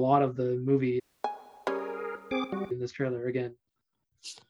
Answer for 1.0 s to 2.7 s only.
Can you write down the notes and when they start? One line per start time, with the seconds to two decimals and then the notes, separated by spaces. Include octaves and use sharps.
1.24 G#5
1.67 G3 C#4 G#4 A#4
2.31 C4 G#4 D6
2.52 G3 F#4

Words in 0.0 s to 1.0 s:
lot of the movie